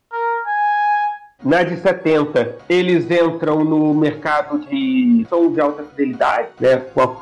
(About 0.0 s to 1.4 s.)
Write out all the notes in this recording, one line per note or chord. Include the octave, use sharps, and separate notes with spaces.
A#4
G#5